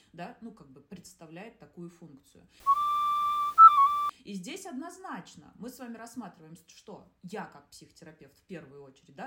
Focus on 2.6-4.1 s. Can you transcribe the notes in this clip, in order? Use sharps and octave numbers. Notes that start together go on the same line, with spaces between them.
C#6
D6
E6
D6
C#6
D6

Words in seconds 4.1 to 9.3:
И здесь однозначно мы с вами рассматриваем, что я, как психотерапевт, в первую очередь, да,